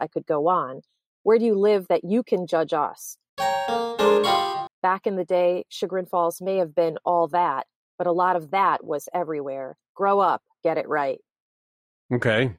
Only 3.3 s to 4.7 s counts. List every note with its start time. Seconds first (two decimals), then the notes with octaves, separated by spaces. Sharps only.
3.38 C#5 G5 A#5
3.68 A#3
3.99 G#3 D4 A#4 C5 D5
4.24 F4 G4 D#5 F5 B5 C#6